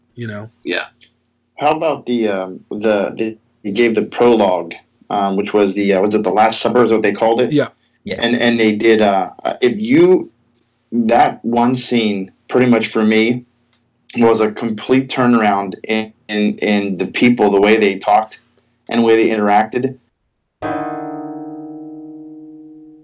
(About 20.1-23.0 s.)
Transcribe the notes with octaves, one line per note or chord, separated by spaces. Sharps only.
D3 D#3 D#4 E4